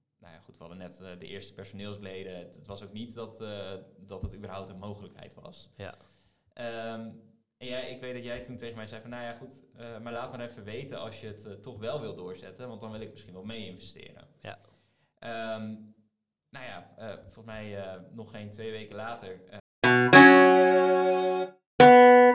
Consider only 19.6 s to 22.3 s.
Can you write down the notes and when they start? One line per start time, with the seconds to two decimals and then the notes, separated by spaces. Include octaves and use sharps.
19.84 B2
20.13 F#3 C#4
21.80 B3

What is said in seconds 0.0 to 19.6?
nou ja, goed, we hadden net eh, de eerste personeelsleden. Het, het was ook niet dat, eh, dat het überhaupt een mogelijkheid was. Ja. Ehm, en ja, ik weet dat jij toen tegen mij zei van, nou ja, goed, uh, maar laat maar even weten als je het toch wel wil doorzetten, want dan wil ik misschien wel mee investeren. Ja. Um, nou ja, volgens mij nog geen twee weken later